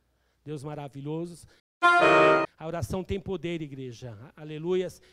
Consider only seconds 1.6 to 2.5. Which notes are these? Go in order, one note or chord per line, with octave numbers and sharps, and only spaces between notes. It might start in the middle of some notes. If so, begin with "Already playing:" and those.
F4
F2 C3 D#3 F#3 E4 D#5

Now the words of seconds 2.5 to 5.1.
A oração tem poder, igreja. Aleluias.